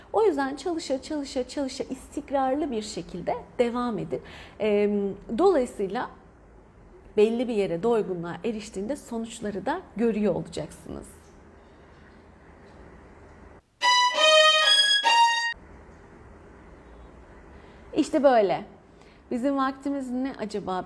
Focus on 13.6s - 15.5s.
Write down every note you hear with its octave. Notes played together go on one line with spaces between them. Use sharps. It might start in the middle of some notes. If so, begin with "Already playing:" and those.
B5
D#5
G#6
A#5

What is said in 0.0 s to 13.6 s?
O yüzden çalışa çalışa çalışa istikrarlı bir şekilde devam edin. Dolayısıyla belli bir yere doygunluğa eriştiğinde sonuçları da görüyor olacaksınız.